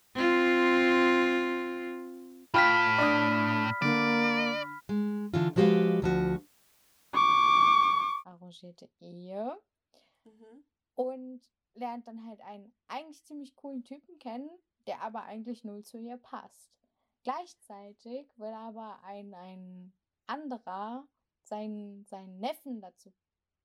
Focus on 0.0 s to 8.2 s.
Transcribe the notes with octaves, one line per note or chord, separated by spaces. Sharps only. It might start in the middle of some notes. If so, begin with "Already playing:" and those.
C4 F4
A2 F4 G5 B5 F6 B6
D4 D5 D#6
D3 A#3 D5
G#3
D3 E3 F4
F3 G#3 F#4 G4 B4 F5
D2 F3 F#4
C#6 D6